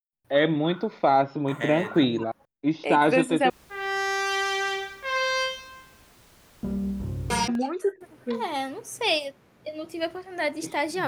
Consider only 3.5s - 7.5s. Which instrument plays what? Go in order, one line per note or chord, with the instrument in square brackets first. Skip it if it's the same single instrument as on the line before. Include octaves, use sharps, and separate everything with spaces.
[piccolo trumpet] G4
C5
[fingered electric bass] C2 G3 A#3
A#1 F#2 C3
[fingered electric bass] A2 F#3 A3 [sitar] A#3